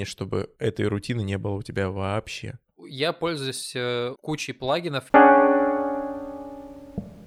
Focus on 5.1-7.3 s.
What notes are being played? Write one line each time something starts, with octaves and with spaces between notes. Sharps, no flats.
C#4 D4 G#4 C#5 F#5 G5